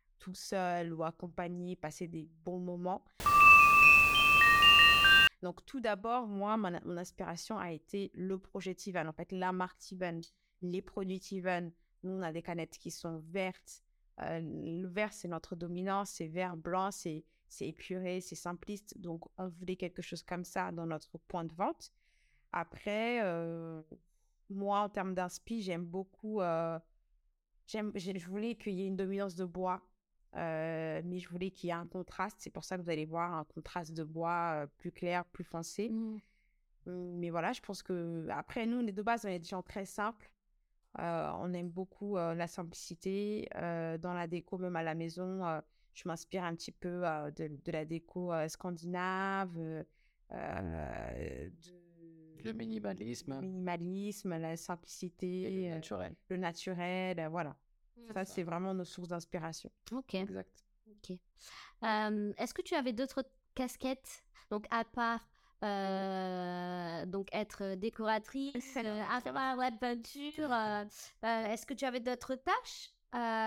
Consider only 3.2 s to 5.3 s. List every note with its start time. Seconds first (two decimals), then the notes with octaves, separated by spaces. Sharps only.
3.26 D6
3.41 E7
3.59 D#7
3.83 D#7
4.15 G7
4.41 A#6
4.62 F7
4.79 A#6
5.04 G6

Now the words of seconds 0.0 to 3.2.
tout seul ou accompagné, passer des bons moments.